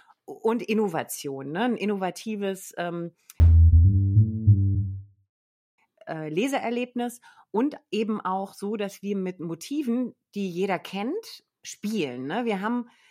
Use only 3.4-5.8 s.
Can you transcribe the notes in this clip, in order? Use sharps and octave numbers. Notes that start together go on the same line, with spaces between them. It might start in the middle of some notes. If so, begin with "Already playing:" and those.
Already playing: E2
E2
G2
A2
G2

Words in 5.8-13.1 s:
äh, Leseerlebnis und eben auch so, dass wir mit Motiven, die jeder kennt, spielen. Ne? Wir haben